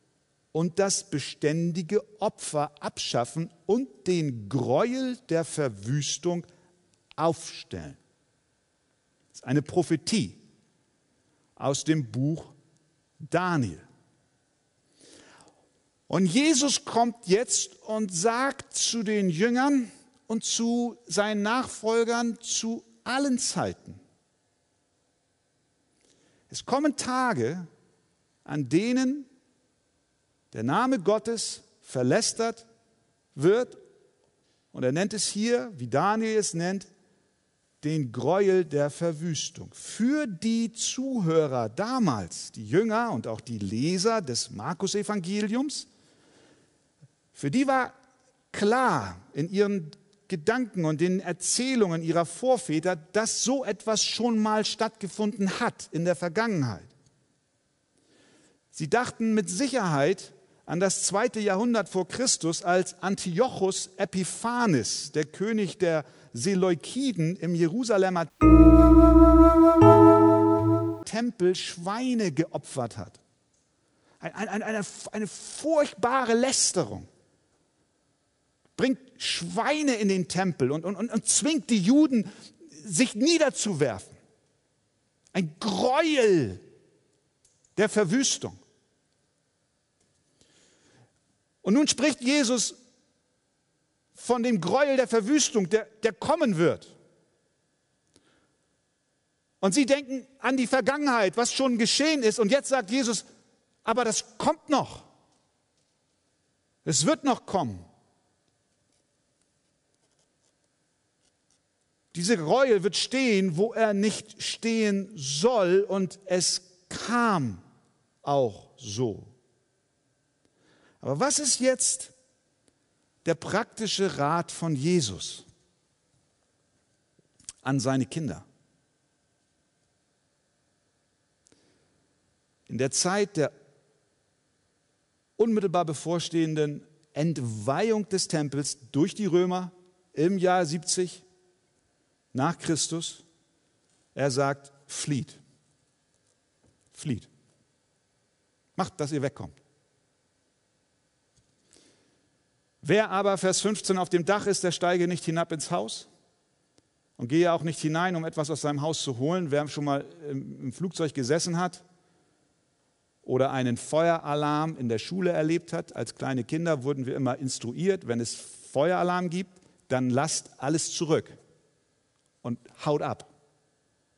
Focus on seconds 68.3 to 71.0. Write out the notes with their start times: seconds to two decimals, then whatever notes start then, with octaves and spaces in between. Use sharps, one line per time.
68.41 A#1 D#4 E4 D#6
69.82 A2 G#4 A5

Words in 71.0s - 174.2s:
Tempel Schweine geopfert hat. Eine, eine, eine, eine furchtbare Lästerung. Bringt Schweine in den Tempel und, und, und zwingt die Juden, sich niederzuwerfen. Ein Gräuel der Verwüstung. Und nun spricht Jesus von dem Gräuel der Verwüstung, der, der kommen wird. Und sie denken an die Vergangenheit, was schon geschehen ist. Und jetzt sagt Jesus, aber das kommt noch. Es wird noch kommen. Diese Reue wird stehen, wo er nicht stehen soll. Und es kam auch so. Aber was ist jetzt der praktische Rat von Jesus an seine Kinder? In der Zeit der unmittelbar bevorstehenden Entweihung des Tempels durch die Römer im Jahr 70 nach Christus, er sagt, flieht. Flieht. Macht, dass ihr wegkommt. Wer aber, Vers 15, auf dem Dach ist, der steige nicht hinab ins Haus und gehe auch nicht hinein, um etwas aus seinem Haus zu holen. Wer schon mal im Flugzeug gesessen hat oder einen Feueralarm in der Schule erlebt hat, als kleine Kinder wurden wir immer instruiert, wenn es Feueralarm gibt, dann lasst alles zurück und haut ab.